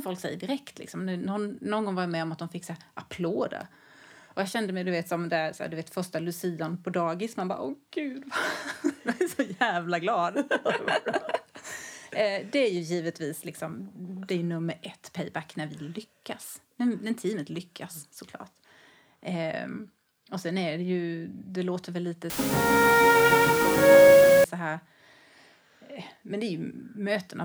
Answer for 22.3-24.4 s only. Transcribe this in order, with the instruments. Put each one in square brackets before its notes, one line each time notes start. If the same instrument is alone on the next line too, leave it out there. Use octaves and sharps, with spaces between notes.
[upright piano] C#3 G#3 C4
[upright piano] D#2 [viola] A#4
[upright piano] C#3 G#3 C4
C#2
C#3 F#3
C#2
C#3 F#3
D#3
G#3 D#4 F#4 C5
[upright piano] D#3 [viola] C#5
[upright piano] G#3 D#4 F#4 C5
A#2
F3 C4